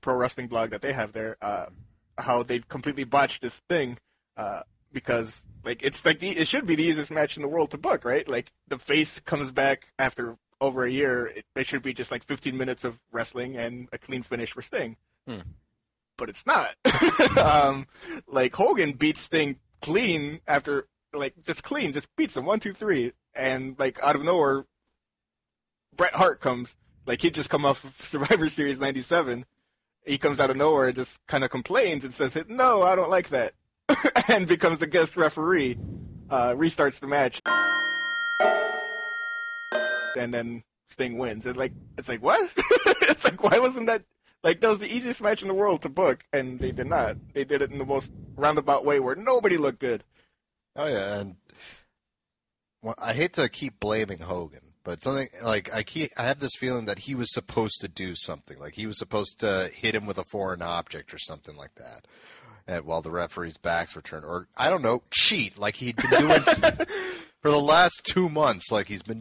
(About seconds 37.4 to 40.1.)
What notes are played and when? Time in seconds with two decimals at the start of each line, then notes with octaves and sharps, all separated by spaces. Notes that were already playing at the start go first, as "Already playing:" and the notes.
37.46 F3 D#4 C6 F6 G6 A#6
38.40 G#4 A4 D#5 E5 F#5
39.72 B4 D#5 G6